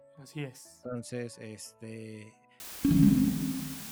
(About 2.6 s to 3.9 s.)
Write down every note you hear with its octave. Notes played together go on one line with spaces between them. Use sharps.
C#4
E3
D3
G#3
C4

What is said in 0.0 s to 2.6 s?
Así es. Entonces, este,